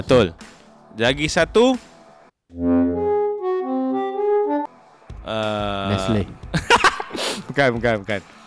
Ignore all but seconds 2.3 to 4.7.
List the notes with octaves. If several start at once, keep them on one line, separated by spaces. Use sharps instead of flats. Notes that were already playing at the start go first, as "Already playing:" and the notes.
F2
G#4
F#4
C4
G4
G#4
D4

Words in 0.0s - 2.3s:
Betul Lagi satu